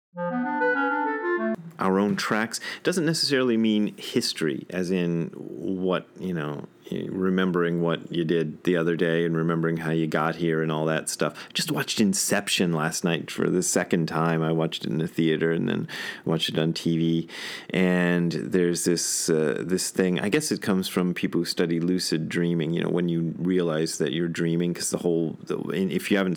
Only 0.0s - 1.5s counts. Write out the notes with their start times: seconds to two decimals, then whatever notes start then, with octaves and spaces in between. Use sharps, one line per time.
0.15 F3
0.31 B3
0.44 D4
0.60 B4
0.75 C#4
0.90 D4
1.06 A4
1.22 F4
1.38 A3